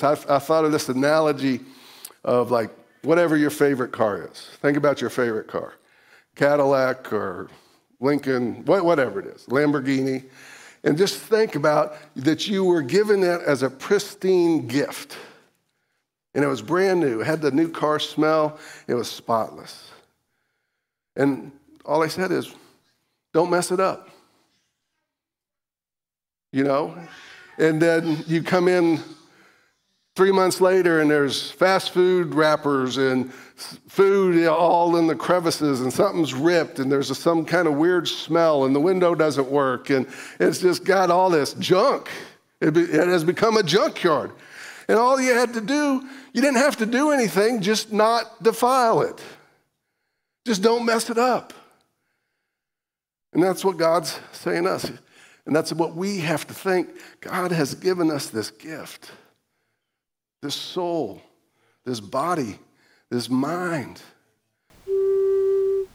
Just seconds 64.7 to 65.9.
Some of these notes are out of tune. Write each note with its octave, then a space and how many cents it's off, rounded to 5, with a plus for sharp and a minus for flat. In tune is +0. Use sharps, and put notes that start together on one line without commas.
G4 -15